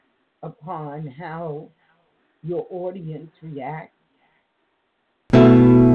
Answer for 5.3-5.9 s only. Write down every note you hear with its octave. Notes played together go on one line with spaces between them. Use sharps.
B2 A3 E4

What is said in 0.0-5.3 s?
upon how your audience reacts?